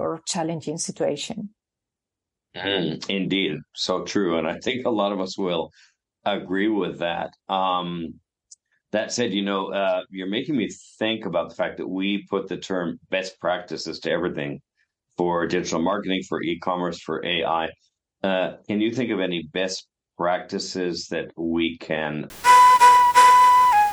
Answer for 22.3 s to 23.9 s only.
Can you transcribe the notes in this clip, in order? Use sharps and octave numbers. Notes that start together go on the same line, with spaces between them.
B5
B5
B5
G#5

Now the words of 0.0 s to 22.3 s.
or challenging situation. Mm, indeed, so true, and I think a lot of us will agree with that. Um, that said, you know, uh, you're making me think about the fact that we put the term best practices to everything for digital marketing, for e-commerce, for AI. Uh, can you think of any best practices that we can